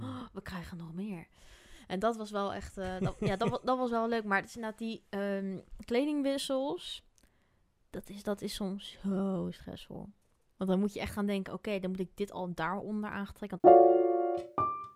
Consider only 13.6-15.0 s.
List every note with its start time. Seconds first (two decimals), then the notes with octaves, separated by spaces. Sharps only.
13.64 F4 F#4 A4 C#5 D5 F5
14.58 D6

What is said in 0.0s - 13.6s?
oh, we krijgen nog meer. En dat was wel echt, eh, dat, ja, dat, dat was wel leuk. Maar het is inderdaad die ehm, kledingwissels, dat is, dat is soms zo stressvol. Want dan moet je echt gaan denken, oké, dan moet ik dit al daaronder aantrekken,